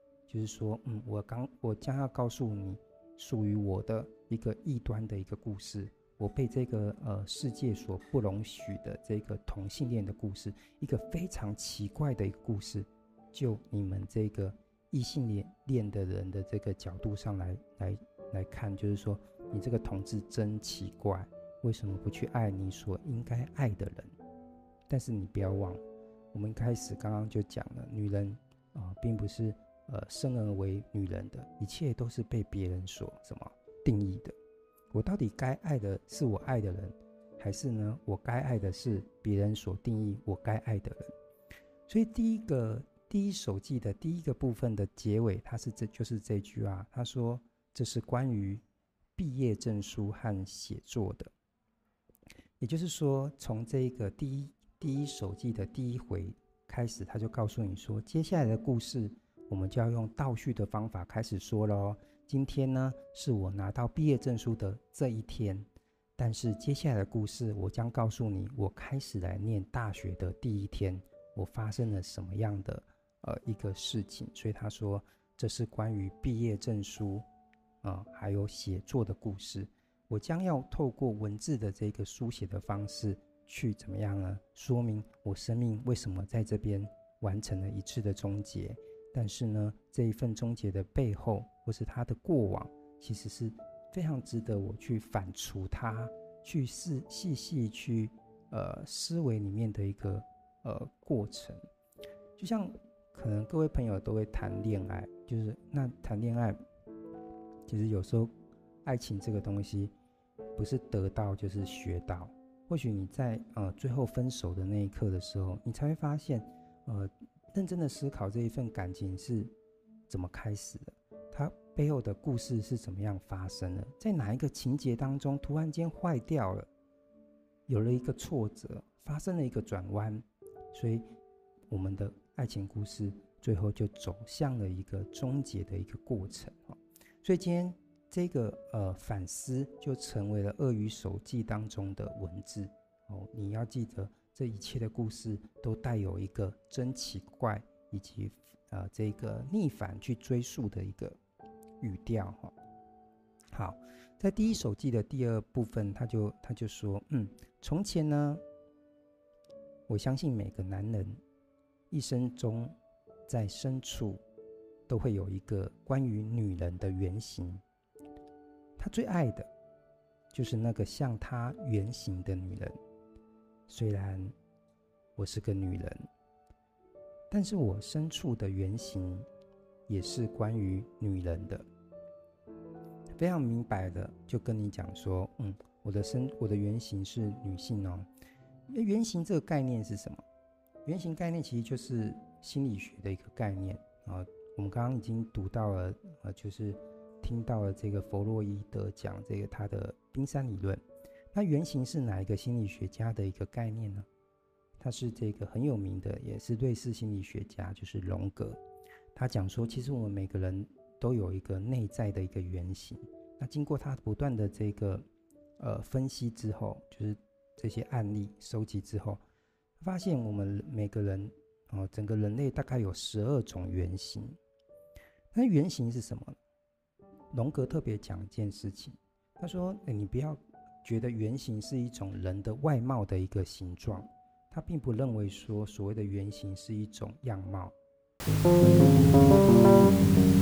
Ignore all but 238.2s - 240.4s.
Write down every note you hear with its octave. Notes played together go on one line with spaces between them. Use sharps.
G#1
F3
G#1
C#3
F2
C#3
G3
A#2
G3
F#2
G#1
F#2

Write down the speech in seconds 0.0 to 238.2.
就是说，嗯，我刚我将要告诉你属于我的一个异端的一个故事，我被这个呃世界所不容许的这个同性恋的故事，一个非常奇怪的一个故事，就你们这个异性恋恋的人的这个角度上来来来看，就是说，你这个同志真奇怪，为什么不去爱你所应该爱的人？但是你不要忘。我们开始刚刚就讲了，女人啊、并不是呃生而为女人的，一切都是被别人所什么定义的。我到底该爱的是我爱的人，还是呢，我该爱的是别人所定义我该爱的人？所以第一个第一手记的第一个部分的结尾，它是这就是这句啊，他说这是关于毕业证书和写作的，也就是说从这个第一。第一手记的第一回开始，他就告诉你说，接下来的故事我们就要用倒叙的方法开始说喽。今天呢，是我拿到毕业证书的这一天，但是接下来的故事，我将告诉你，我开始来念大学的第一天，我发生了什么样的呃一个事情。所以他说，这是关于毕业证书啊、还有写作的故事。我将要透过文字的这个书写的方式。去怎么样呢？说明我生命为什么在这边完成了一次的终结？但是呢，这一份终结的背后，或是他的过往，其实是非常值得我去反刍它，去细细细去呃思维里面的一个呃过程。就像可能各位朋友都会谈恋爱，就是那谈恋爱，其实有时候爱情这个东西，不是得到就是学到。或许你在呃最后分手的那一刻的时候，你才会发现，呃，认真的思考这一份感情是怎么开始的，它背后的故事是怎么样发生的，在哪一个情节当中突然间坏掉了，有了一个挫折，发生了一个转弯，所以我们的爱情故事最后就走向了一个终结的一个过程。所以今天。这个呃反思就成为了《鳄鱼手记》当中的文字哦。你要记得，这一切的故事都带有一个真奇怪以及呃这个逆反去追溯的一个语调哈。好，在第一手记的第二部分，他就他就说，嗯，从前呢，我相信每个男人一生中在深处都会有一个关于女人的原型。他最爱的，就是那个像他原型的女人。虽然我是个女人，但是我深处的原型也是关于女人的。非常明白的，就跟你讲说，嗯，我的身，我的原型是女性哦。那原型这个概念是什么？原型概念其实就是心理学的一个概念啊。我们刚刚已经读到了，呃，就是。听到了这个弗洛伊德讲这个他的冰山理论，那原型是哪一个心理学家的一个概念呢？他是这个很有名的，也是瑞士心理学家，就是荣格。他讲说，其实我们每个人都有一个内在的一个原型。那经过他不断的这个呃分析之后，就是这些案例收集之后，发现我们每个人哦，整个人类大概有十二种原型。那原型是什么？荣格特别讲一件事情，他说：“，你不要觉得原型是一种人的外貌的一个形状，他并不认为说所谓的原型是一种样貌。